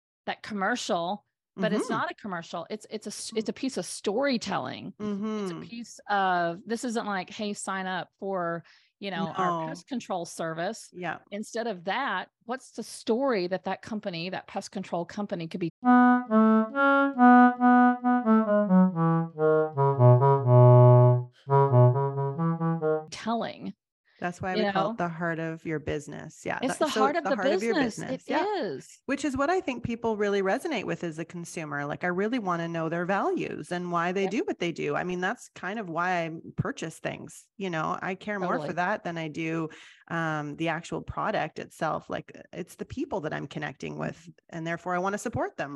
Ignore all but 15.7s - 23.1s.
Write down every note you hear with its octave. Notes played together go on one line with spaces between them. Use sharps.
B3
A3
C#4
B3
B3
B3
A3
G#3
F#3
E3
D#3
C#3
B2
C#3
B2
C#3
B2
C#3
C#3
E3
E3
D#3